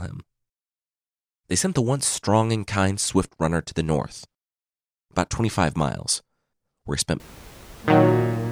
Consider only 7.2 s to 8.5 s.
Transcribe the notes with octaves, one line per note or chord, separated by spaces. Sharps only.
A#2 D#3 F#3